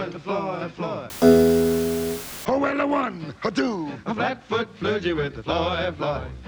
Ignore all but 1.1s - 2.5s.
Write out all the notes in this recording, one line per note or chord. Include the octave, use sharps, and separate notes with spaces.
E2